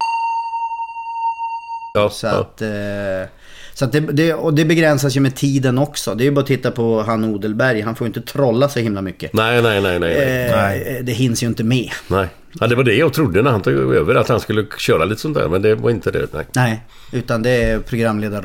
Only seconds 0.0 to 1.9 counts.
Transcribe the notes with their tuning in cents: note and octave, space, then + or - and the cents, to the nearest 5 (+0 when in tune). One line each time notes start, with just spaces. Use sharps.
A#5 -25